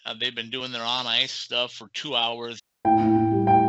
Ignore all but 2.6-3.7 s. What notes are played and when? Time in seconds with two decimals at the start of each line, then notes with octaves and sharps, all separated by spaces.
2.85 A2 G5
3.01 A2
3.17 A2
3.32 G3
3.47 A2 G5